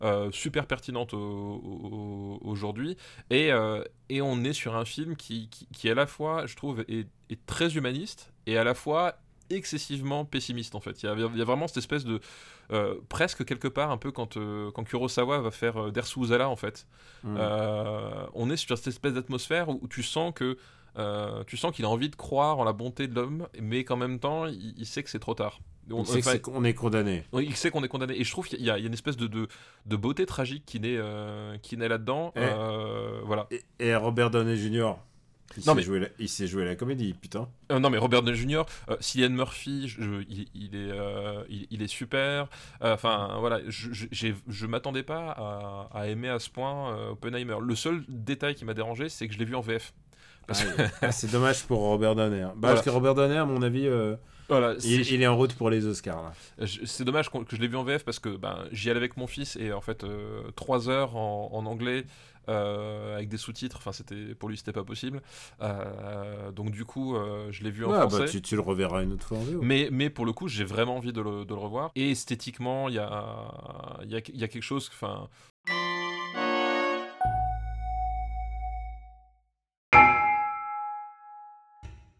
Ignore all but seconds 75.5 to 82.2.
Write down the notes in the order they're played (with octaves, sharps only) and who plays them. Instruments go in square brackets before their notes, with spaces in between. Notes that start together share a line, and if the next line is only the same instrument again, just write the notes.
[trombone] F3 [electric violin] D5 C6 [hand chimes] B6
[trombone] A#3 [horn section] D4 F4 C#5 [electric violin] D#5 F#5
[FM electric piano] A1 F#5
[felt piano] G#5 E6 C7 D7